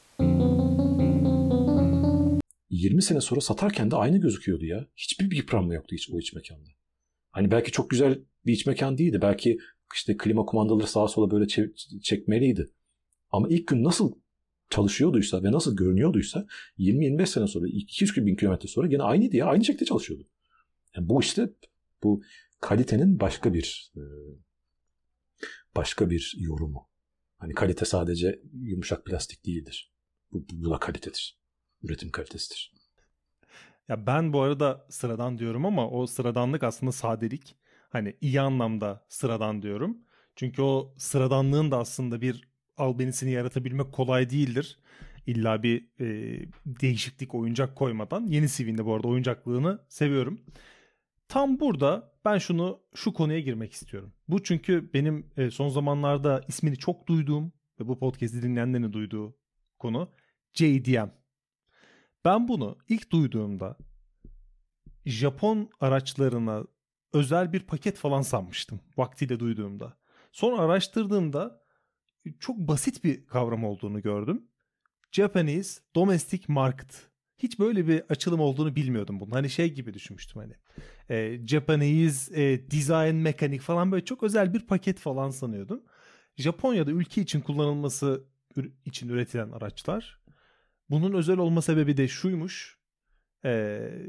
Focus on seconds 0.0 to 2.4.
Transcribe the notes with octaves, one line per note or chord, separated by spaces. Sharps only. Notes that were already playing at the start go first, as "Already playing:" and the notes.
F2 D3 F3 C4
B3
C4
C#4
F2 D3 F3 C4
C4
B3
D4
F2 C3 E3 C#4
C#4
D4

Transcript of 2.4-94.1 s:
20 sene sonra satarken de aynı gözüküyordu ya. Hiçbir bir yıpranma yoktu hiç o iç mekanda. Hani belki çok güzel bir iç mekan değildi. Belki işte klima kumandaları sağa sola böyle çekmeliydi. Ama ilk gün nasıl çalışıyorduysa ve nasıl görünüyorduysa 20-25 sene sonra 200 bin kilometre sonra gene aynıydı ya. Aynı şekilde çalışıyordu. Yani bu işte bu kalitenin başka bir e, başka bir yorumu. Hani kalite sadece yumuşak plastik değildir. Bu, bu da kalitedir. Üretim kalitesidir. Ya ben bu arada sıradan diyorum ama o sıradanlık aslında sadelik. Hani iyi anlamda sıradan diyorum. Çünkü o sıradanlığın da aslında bir albenisini yaratabilmek kolay değildir. İlla bir e, değişiklik oyuncak koymadan. Yeni CV'nde bu arada oyuncaklığını seviyorum. Tam burada ben şunu şu konuya girmek istiyorum. Bu çünkü benim e, son zamanlarda ismini çok duyduğum ve bu podcast'i dinleyenlerin duyduğu konu JDM. Ben bunu ilk duyduğumda Japon araçlarına özel bir paket falan sanmıştım vaktiyle duyduğumda. Sonra araştırdığımda çok basit bir kavram olduğunu gördüm. Japanese Domestic Market. Hiç böyle bir açılım olduğunu bilmiyordum bunun. Hani şey gibi düşünmüştüm hani. E, Japanese e, Design Mechanic falan böyle çok özel bir paket falan sanıyordum. Japonya'da ülke için kullanılması için üretilen araçlar. Bunun özel olma sebebi de şuymuş. E,